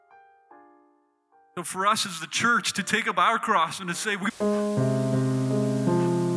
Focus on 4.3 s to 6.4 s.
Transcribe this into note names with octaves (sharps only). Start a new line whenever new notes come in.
G#3
C3
C3
G#3
F3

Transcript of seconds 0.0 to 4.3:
So, for us as the church to take up our cross and to say we